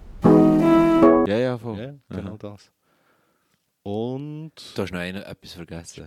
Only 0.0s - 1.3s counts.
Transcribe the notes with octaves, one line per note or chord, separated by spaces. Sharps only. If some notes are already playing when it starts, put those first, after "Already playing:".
E3 G#3 B3 D#4 F#4
E4
B3 E4 G#4 C#5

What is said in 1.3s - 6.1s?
Ja, ja, voll. Ja, genau Aha. das. Und Du hast noch eine, etwas vergessen.